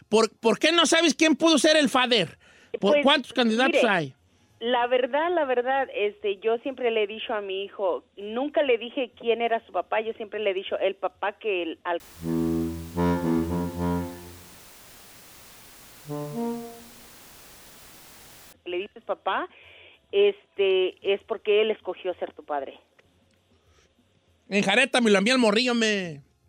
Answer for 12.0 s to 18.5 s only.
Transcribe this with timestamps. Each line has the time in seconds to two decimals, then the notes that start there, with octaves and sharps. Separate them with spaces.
12.17 E2
12.95 F2
13.21 E2
13.47 F2
13.72 F2
16.06 D3
16.33 A#3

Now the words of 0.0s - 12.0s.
¿Por, por qué no sabes quién pudo ser el fader? ¿Por Pues, cuántos candidatos mire, hay? La verdad, la verdad, este, yo siempre le he dicho a mi hijo, nunca le dije quién era su papá, yo siempre le he dicho el papá que el- al